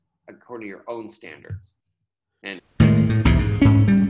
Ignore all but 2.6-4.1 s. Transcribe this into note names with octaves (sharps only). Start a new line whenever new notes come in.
A2 D#3 G3 G#3
A2
B1 E2 G#2 C3
G#2
G#2 C#4
G3